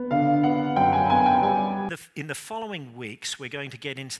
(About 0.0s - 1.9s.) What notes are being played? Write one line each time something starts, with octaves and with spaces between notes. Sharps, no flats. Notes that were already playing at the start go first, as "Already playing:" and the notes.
Already playing: B3
D3 F5
B3 F#5
F#2 G5
G#5
B3 G#5
G5
G3 G#5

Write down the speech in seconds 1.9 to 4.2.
the, in the following weeks, we're going to get into